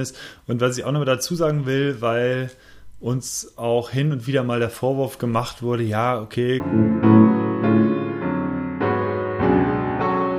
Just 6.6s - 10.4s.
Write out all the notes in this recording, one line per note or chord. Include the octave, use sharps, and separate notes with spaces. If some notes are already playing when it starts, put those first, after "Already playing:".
Already playing: F#2 D3 F3
A2
A2 C#3 F#3 B3 F#4
A2 D3 G#3 C#4 F4
F2 D3 F#3
G#2 G#3 B3 F#4 C#5
C#2 F#2 B2 G#3 D4 G#4
F#3 C#4 F#4 A4 C#5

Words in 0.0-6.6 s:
ist. Und was ich auch noch dazu sagen will, weil uns auch hin und wieder mal der Vorwurf gemacht wurde, ja, okay,